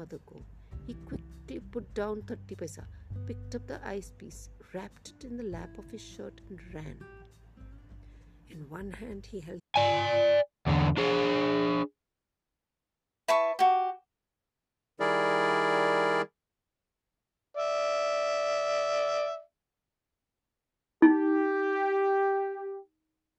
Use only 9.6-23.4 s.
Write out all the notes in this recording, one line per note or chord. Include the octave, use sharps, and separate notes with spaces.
D5 G#5
E2 D3
D4 G#4
E4 B4 A5 C#6
F#4 G4
D#3 G3 E4 G#4 A#4 D5
D5 E5
D#4 G4